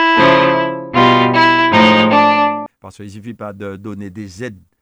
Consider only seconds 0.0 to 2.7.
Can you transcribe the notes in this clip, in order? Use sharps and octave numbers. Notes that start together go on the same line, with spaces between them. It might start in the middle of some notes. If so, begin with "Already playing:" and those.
Already playing: E4
C#3 F3 A3
B2 G3 F4
E4
A2 F3 G#3 D#4
D4